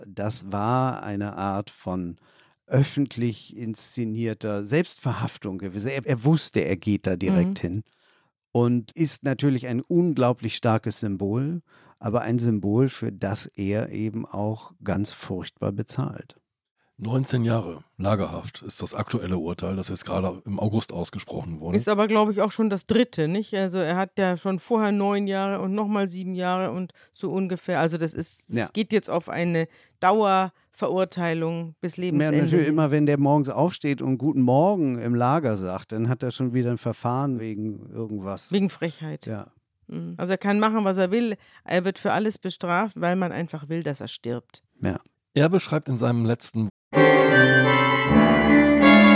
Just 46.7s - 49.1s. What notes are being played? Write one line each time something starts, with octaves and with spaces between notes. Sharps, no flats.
D3 D#3 C#4 G4 A4 C5
C3 D5 G6
C#4 A4 B5 C6
D2 E3 A#3 B5
D4
G#3 D4 E4 C#5 F5 G#5